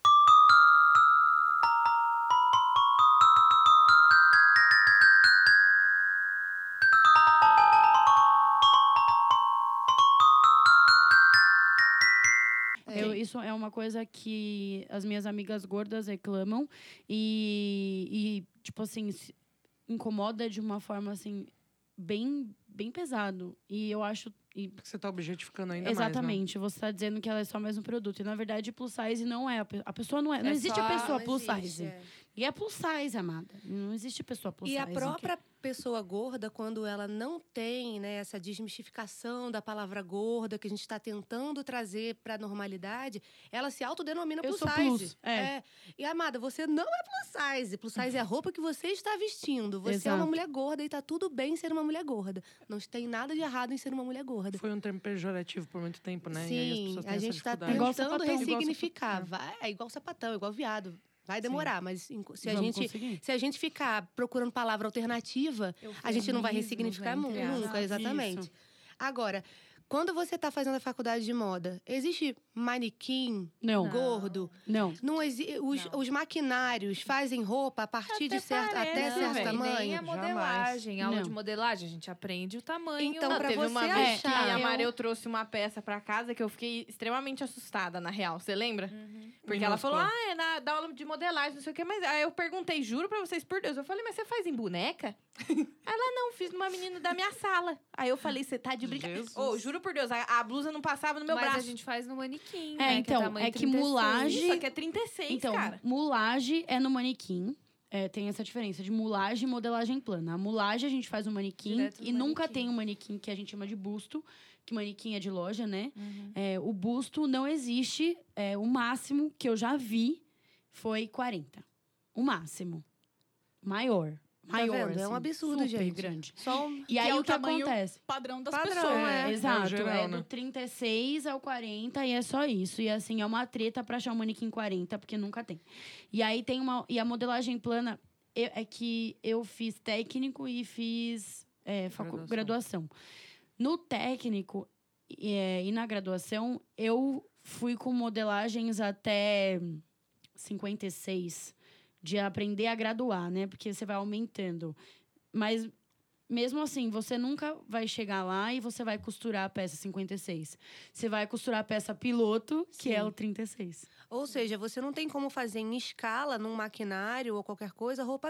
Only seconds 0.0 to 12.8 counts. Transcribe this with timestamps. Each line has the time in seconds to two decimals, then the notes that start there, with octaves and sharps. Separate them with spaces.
0.05 D6
0.28 D#6
0.49 F6
0.95 E6
1.63 A#5
1.86 A#5
2.31 B5
2.53 C6
2.76 C#6
2.99 D#6
3.21 E6
3.36 E6
3.51 E6
3.66 D#6
3.89 F6
4.11 G6
4.33 G#6
4.56 A#6
4.71 A6
4.87 G#6
5.01 G6
5.24 F#6
5.47 G#6
6.82 G6
6.93 E6
7.05 D#6
7.16 A#5
7.27 A#5
7.42 A5
7.58 G#5
7.73 A5
7.84 A#5
7.94 C6
8.07 C#6
8.17 C#6
8.62 C#6
8.74 C6
8.96 A#5
9.08 A#5
9.31 C6
9.88 C6
9.98 C#6
10.20 D#6
10.44 E6
10.66 F6
10.88 F#6
11.11 G6
11.34 A6
11.78 A#6
12.01 B6
12.24 C7